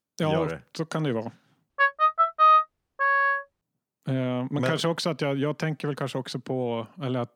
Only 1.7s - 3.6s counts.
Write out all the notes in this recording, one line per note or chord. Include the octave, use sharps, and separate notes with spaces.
C#5
D#5
E5
D#5
C#5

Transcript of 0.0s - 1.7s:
gör ja det. så kan det ju vara.